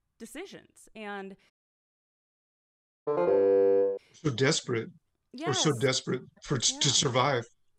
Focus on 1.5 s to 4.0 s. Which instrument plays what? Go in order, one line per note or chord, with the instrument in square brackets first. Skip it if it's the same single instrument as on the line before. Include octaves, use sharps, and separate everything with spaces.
[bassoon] D3
F3
G2